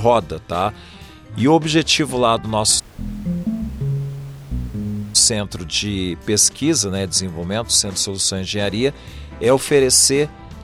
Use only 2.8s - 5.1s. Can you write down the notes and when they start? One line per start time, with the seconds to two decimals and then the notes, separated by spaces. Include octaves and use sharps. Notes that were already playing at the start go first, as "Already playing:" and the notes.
2.98 E1
3.26 F3
3.46 A3
3.61 C2
3.81 C#3
4.51 B1
4.74 G#2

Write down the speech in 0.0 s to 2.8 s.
roda, tá? E o objetivo lá do nosso